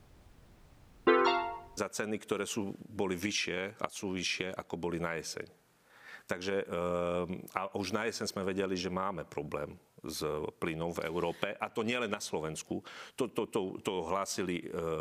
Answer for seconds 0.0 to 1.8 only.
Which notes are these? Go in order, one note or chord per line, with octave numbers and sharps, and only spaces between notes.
C4 F4 G4 A4 B4
F5 A5 A#5 C#6 F6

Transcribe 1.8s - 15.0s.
za ceny, ktoré sú, boli vyššie a sú vyššie, ako boli na jeseň. Takže ehm, a už na jeseň sme vedeli, že máme problém s plynom v Európe. A to nielen na Slovensku. To, to, to, to hlásili e,